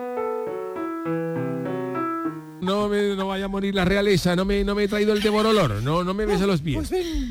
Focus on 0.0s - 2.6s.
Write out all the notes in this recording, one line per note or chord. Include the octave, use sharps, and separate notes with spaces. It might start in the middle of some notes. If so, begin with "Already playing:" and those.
Already playing: B3
A4
F#3
E4
E3
C3
F#3
E4
D#3